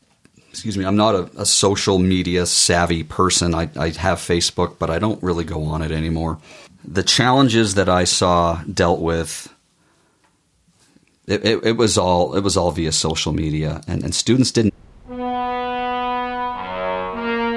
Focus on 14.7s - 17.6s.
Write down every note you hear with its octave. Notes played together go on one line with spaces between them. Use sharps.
B3
F#2
A#3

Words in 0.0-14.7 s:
excuse me, I'm not a, a social media savvy person. I, I have Facebook, but I don't really go on it anymore. The challenges that I saw dealt with. It, it, it, was all it was all via social media, and, and students didn't